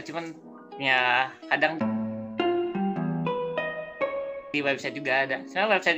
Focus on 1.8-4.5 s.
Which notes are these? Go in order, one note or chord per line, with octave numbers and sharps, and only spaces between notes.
A2
F4
G3
E2
B4
D#5
C#5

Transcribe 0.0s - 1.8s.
Cuman ya kadang